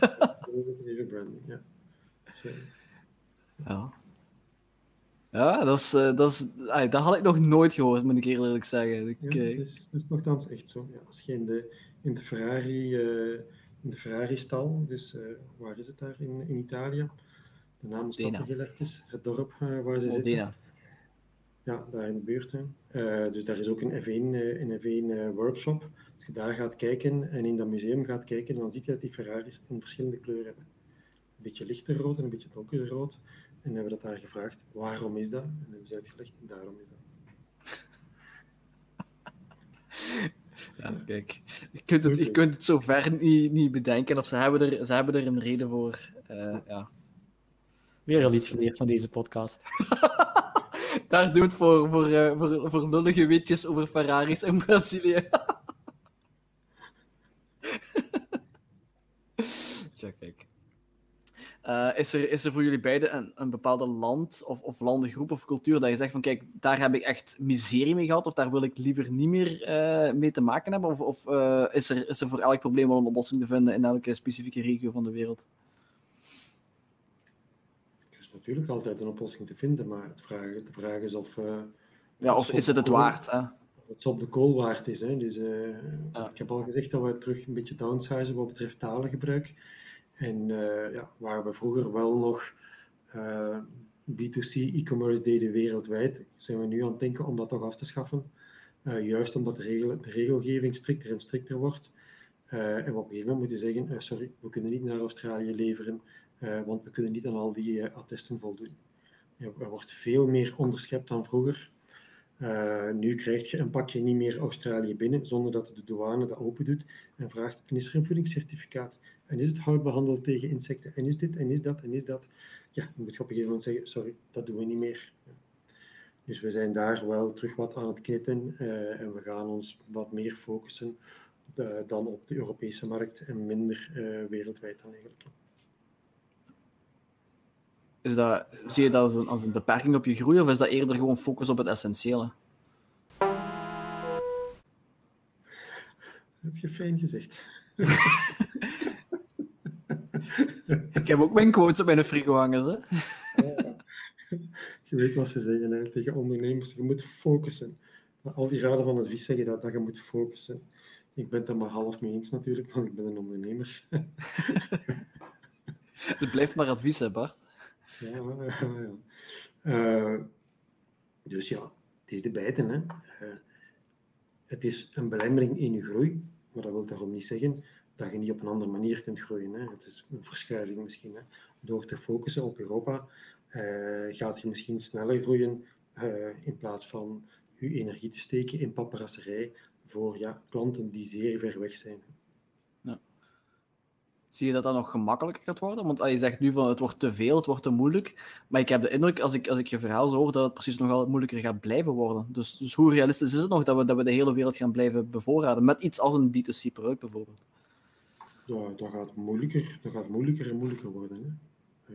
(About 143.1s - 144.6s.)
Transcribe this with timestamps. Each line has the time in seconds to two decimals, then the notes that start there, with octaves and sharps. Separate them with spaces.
143.21 E3 G3 G#3 F4
144.04 B4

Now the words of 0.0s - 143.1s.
Doorgedreven branding, ja. ja. Ja, dat, is, uh, dat, is, ay, dat had ik nog nooit gehoord, moet ik eerlijk zeggen. Ik, ja, dat, is, dat is nogthans echt zo. Ja, als je in de, in de Ferrari, uh, in de Ferrari-stal, dus uh, waar is het daar in, in Italië? De naam is heel even, het dorp waar ze Modena. zitten. Ja, daar in de buurt. dus daar is ook een F1, een F1 workshop. Als je daar gaat kijken en in dat museum gaat kijken, dan zie je dat die Ferraris een verschillende kleuren hebben. Een beetje lichter rood en een beetje donkerder rood. En hebben we dat daar gevraagd, waarom is dat? En hebben ze uitgelegd, daarom is dat. Ja, kijk. Je kunt het, je kunt het zo ver niet, niet bedenken, of ze hebben er, ze hebben er een reden voor. Uh, ja. Weer al iets geleerd van deze podcast. Daar doen we het voor, voor, uh, voor, voor lullige weetjes over Ferraris in Brazilië. Tja, kijk. Uh, is, er, is er voor jullie beiden een, een bepaalde land of, of landengroep of cultuur dat je zegt van kijk, daar heb ik echt miserie mee gehad of daar wil ik liever niet meer uh, mee te maken hebben? Of, of uh, is, er, is er voor elk probleem wel een oplossing te vinden in elke specifieke regio van de wereld? Er is natuurlijk altijd een oplossing te vinden, maar het vraag, de vraag is of... ja, of is het het waard? Hè? Het op de kool waard is. Hè? Dus, ja. Ik heb al gezegd dat we terug een beetje downsizen wat betreft talengebruik. En uh, ja, waar we vroeger wel nog uh, B2C e-commerce deden wereldwijd, zijn we nu aan het denken om dat toch af te schaffen. Juist omdat de, regel, de, regelgeving strikter en strikter wordt. en we op een gegeven moment moeten zeggen, sorry, we kunnen niet naar Australië leveren, want we kunnen niet aan al die attesten voldoen. er wordt veel meer onderschept dan vroeger. Uh, nu krijg je een pakje niet meer Australië binnen zonder dat de douane dat open doet en vraagt: en is er een voedingscertificaat? En is het hout behandeld tegen insecten? En is dit en is dat en is dat? Ja, dan moet je op een gegeven moment zeggen: sorry, dat doen we niet meer. Dus we zijn daar wel terug wat aan het knippen uh, en we gaan ons wat meer focussen uh, dan op de Europese markt en minder wereldwijd dan eigenlijk. Is dat, zie je dat als een, als een beperking op je groei of is dat eerder gewoon focus op het essentiële?